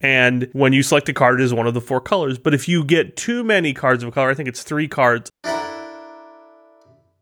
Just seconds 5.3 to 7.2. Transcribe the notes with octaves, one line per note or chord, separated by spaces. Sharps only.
D4 E4 A4 A#4 F#5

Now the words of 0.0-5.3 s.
And when you select a card, it is one of the four colors. But if you get too many cards of a color, I think it's three cards